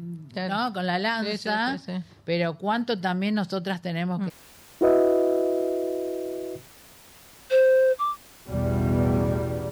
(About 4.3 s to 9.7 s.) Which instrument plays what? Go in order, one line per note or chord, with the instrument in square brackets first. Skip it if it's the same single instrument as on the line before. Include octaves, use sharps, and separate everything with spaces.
[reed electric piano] E4 F#4 B4 D#5 E5
[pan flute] C5
D6
[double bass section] A1 E2 B2 G3